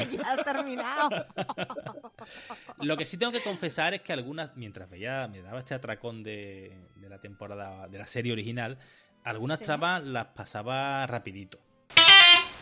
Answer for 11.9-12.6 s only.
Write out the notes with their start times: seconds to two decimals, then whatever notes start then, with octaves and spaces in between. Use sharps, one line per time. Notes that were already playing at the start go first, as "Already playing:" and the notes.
11.98 E4
12.08 G4
12.20 F4